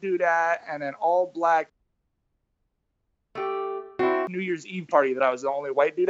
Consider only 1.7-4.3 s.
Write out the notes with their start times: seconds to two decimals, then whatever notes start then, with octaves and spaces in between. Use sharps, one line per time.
3.35 A3 G4
3.99 C4 E4 F#4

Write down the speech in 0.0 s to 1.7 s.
dude at, and an all black